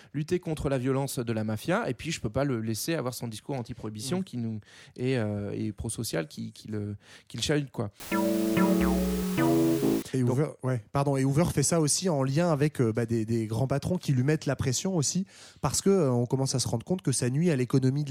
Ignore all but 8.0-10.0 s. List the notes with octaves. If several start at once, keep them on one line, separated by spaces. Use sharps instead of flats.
A2 G3
F#3 G3 G#4
B1
E2 C#3 E4 D5
A1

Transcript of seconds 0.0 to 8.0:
lutter contre la violence de la mafia, et puis je peux pas le laisser avoir son discours anti-prohibition Mm. qui nous et, euh, et pro-social qui, qui le qui le chahute quoi.